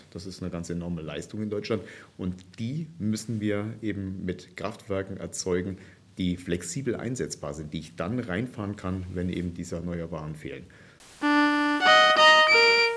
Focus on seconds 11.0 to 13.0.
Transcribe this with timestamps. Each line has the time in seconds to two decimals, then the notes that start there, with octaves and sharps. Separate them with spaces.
11.22 D4
11.82 D#5 F#5
12.17 D#5 A#5
12.49 A#4 D7